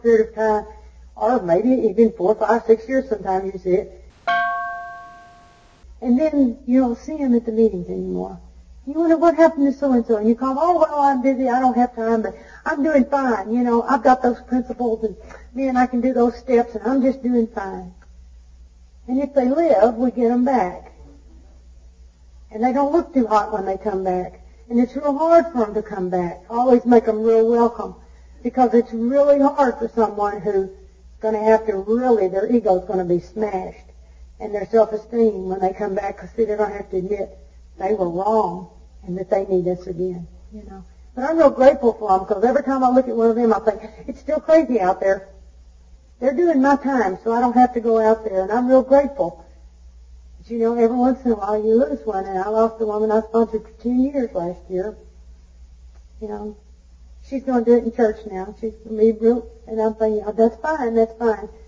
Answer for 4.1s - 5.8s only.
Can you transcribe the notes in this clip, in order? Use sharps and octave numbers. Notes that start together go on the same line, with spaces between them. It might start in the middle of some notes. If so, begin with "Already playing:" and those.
F5 C#6 G6